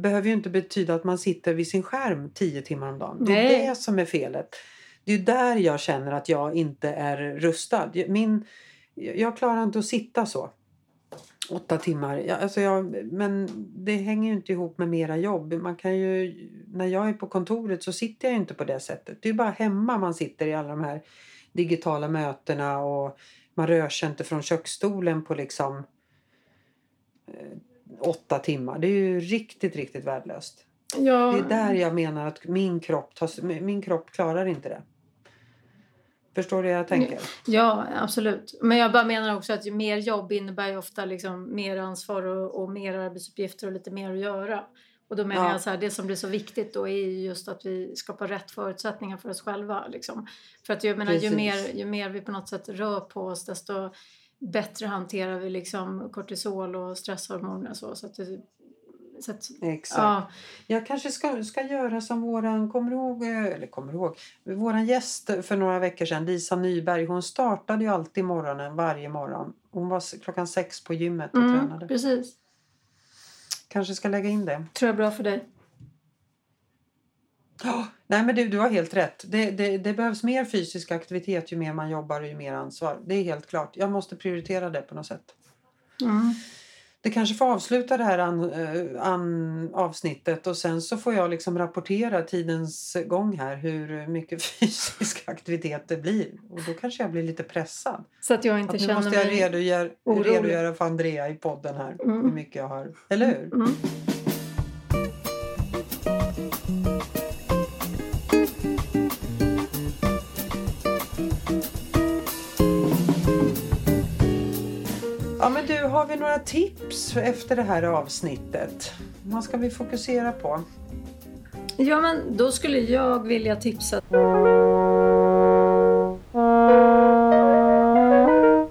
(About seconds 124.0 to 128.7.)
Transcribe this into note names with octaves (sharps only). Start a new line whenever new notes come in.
F#3 B4
A#4
G#4
A#4
A#3
B4
D#5
C#5
D#5
B3 F5
C#5
D#4 B4
A#4